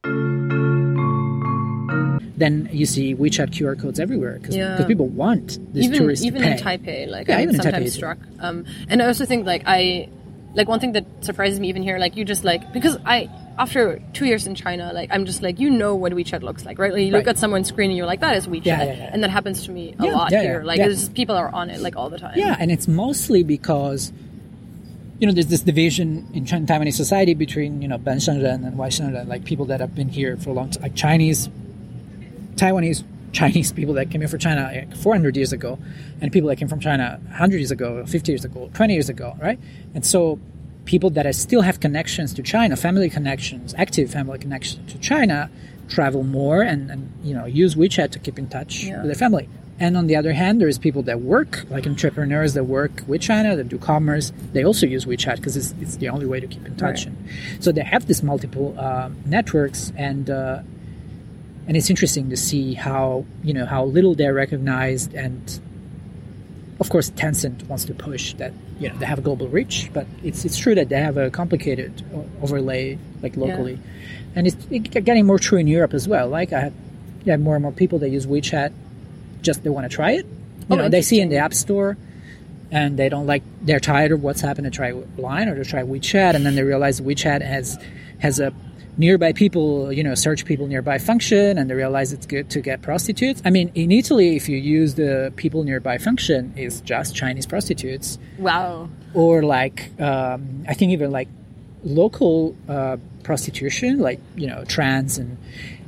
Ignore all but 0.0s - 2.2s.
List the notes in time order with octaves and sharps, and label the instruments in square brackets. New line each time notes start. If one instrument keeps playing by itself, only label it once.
[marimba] C#3 A3 C#4 F4 A4
C#3 A3 C#4 F4 A4
A2 A3 C4
A2 A3 C4
C#3 F3 A#3 D#4 A#4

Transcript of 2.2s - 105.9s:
then you see WeChat QR codes everywhere because Yeah. people want these even tourists even to in. Taipei, like Yeah, I'm sometimes struck. Um, and I also think like I like one thing that surprises me even here, like you just like because I after two years in China, like I'm just like you know what WeChat looks like, right? Like you look Right. at someone's screen and you're like that is WeChat, Yeah, yeah, and that happens to me a lot here. Like yeah. just people are on it like all the time. Yeah, and it's mostly because you know there's this division in Taiwanese society between you know Ben Shengren and Wai Shengren, like people that have been here for a long time, like Chinese, Taiwanese Chinese people that came here from China like 400 years ago, and people that came from China 100 years ago, 50 years ago, 20 years ago, right? And so people that still have connections to China, family connections, active family connections to China, travel more and, and you know use WeChat to keep in touch Yeah. with their family. And on the other hand, there's people that work, like entrepreneurs that work with China, that do commerce. They also use WeChat because it's, it's the only way to keep in touch. Right. And so they have these multiple uh, networks, and uh, and it's interesting to see how you know how little they're recognized. And of course, Tencent wants to push that you know they have a global reach, but it's it's true that they have a complicated overlay like locally, and it's it- getting more true in Europe as well. Like I have, yeah, more and more people that use WeChat just they want to try it. You Oh, know, they see in the App Store, and they don't like. They're tired of what's happened to try Line or to try WeChat, and then they realize WeChat has has a nearby people, you know, search people nearby function, and they realize it's good to get prostitutes. I mean, in Italy, if you use the people nearby function, it's just Chinese prostitutes, Wow. or like um, I think even like local uh, prostitution, like you know, trans and